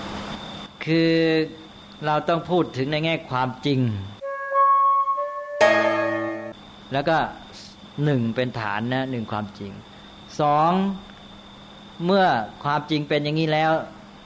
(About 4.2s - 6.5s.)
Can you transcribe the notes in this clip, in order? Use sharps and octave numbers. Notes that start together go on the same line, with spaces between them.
C#5
C#6
D5
A2 D#5 G#5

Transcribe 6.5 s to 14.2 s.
แล้วก็หนึ่งเป็นฐานนะหนึ่งความจริงสองเมื่อความจริงเป็นอย่างนี้แล้ว